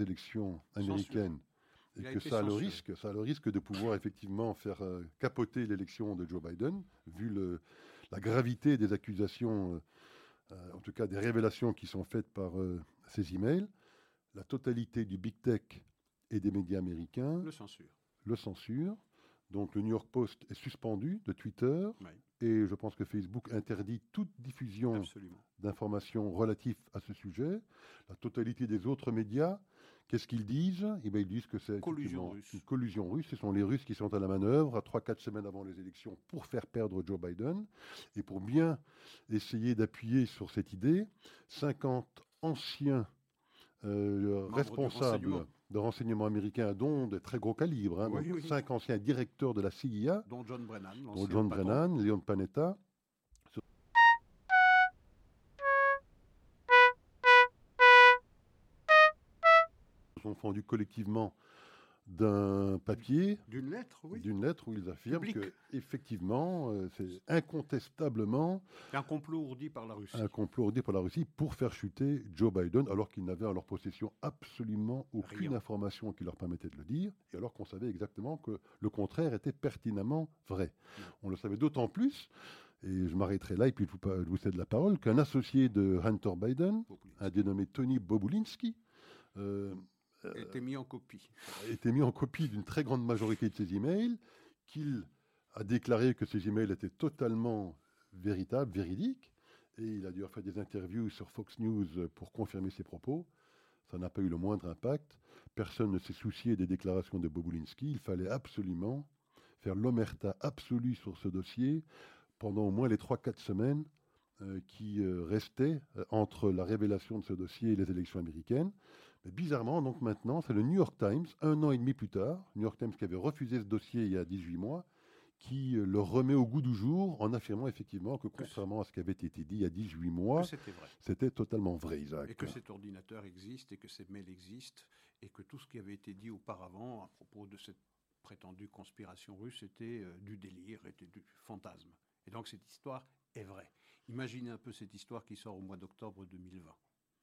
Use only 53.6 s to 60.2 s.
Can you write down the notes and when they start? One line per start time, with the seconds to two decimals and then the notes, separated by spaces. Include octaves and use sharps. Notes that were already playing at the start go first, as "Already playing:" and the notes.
53.96 A#5
54.52 F#5
55.61 C#5
56.71 B4
57.26 B4
57.81 B4
58.90 D#5
59.45 E5